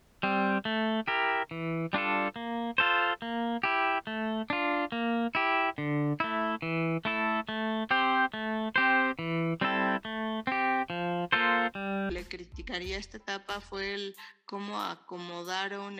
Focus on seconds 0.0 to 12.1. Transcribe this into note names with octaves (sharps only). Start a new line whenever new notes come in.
G3 C4
A3
E4 G4 A#4
E3
G3 D4 F4 A4
A#3
F4 A4 C5
A#3
E4 G4
A3
D4 F4
A#3
E4 G4
D3
A3 E4
E3
A3 E4 A4
A3
C4 G4 C5
A3
C4 G4 C5
E3
G3 C4 E4 A4
A3
C4 G4
F3
A#3 F4 A4 C5
G3